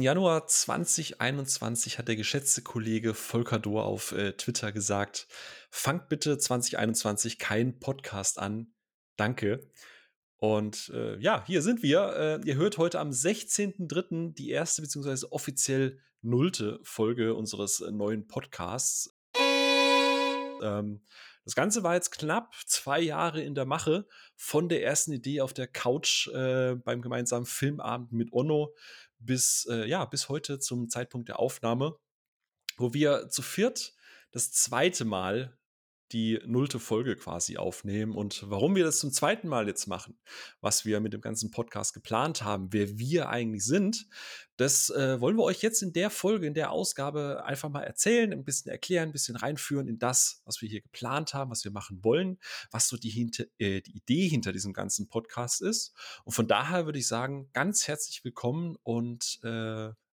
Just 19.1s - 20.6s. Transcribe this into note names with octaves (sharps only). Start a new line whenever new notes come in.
C#4 B4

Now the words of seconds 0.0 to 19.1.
Januar 2021 hat der geschätzte Kollege Volker Dohr auf äh, Twitter gesagt, fangt bitte 2021 keinen Podcast an. Danke. Und äh, ja, hier sind wir. Äh, ihr hört heute am 16.03. die erste beziehungsweise offiziell nullte Folge unseres äh, neuen Podcasts.